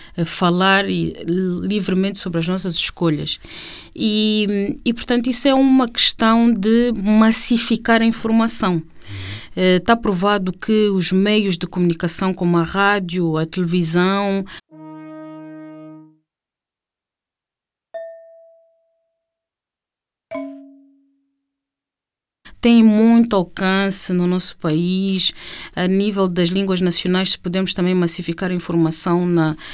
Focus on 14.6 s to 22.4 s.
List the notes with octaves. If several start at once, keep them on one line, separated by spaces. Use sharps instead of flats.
D#3 D#4
E5
C#4 D#5 E5